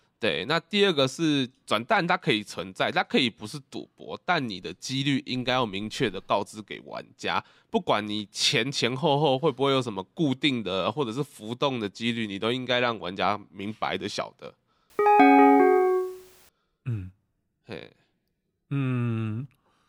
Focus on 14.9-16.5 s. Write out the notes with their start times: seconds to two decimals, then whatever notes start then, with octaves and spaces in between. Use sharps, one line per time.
14.99 G#4
15.06 G#5
15.19 C#4 F#5
15.39 G#4
15.60 F#4